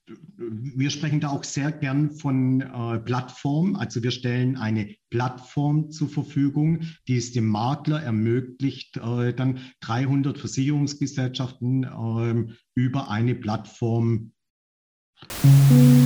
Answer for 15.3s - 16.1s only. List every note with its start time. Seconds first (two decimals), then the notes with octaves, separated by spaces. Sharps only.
15.44 C#3
15.71 B3